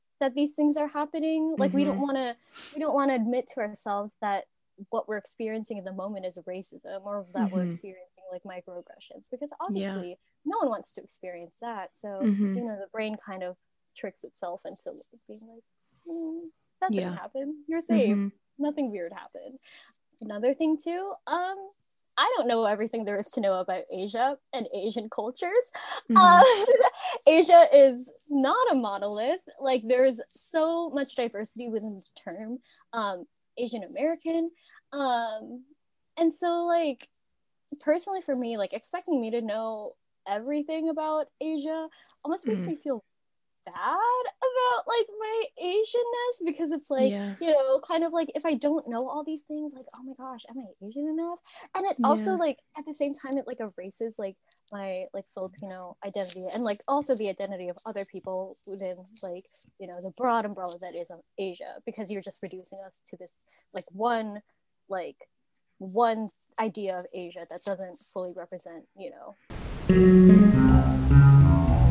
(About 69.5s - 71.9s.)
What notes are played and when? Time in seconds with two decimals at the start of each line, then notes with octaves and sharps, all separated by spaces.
69.89 F#3
70.29 G#3
70.54 C3
70.68 C2
71.11 C#3
71.41 E2
71.68 B1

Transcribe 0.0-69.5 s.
that these things are happening. Like mm-hmm. we don't mm-hmm. want to, we don't want to admit to ourselves that what we're experiencing in the moment is racism or that mm-hmm. we're experiencing like microaggressions because obviously yeah. no one wants to experience that. So, mm-hmm. you know, the brain kind of tricks itself into being like, mm, that didn't yeah. happen. You're safe. Mm-hmm. Nothing weird happened. Another thing too, um, I don't know everything there is to know about Asia and Asian cultures. Mm-hmm. Uh, Asia is not a monolith. Like there's so much diversity within the term um, Asian American. Um, and so like personally for me, like expecting me to know everything about Asia almost makes mm-hmm. me feel bad about like my Asianness because it's like, yeah. you know, kind of like if I don't know all these things, like, oh my gosh, am I Asian enough? And it yeah. also like at the same time it like erases like my like Filipino identity and like also the identity of other people within like, you know, the broad umbrella that is of Asia because you're just reducing us to this like one like one idea of Asia that doesn't fully represent, you know,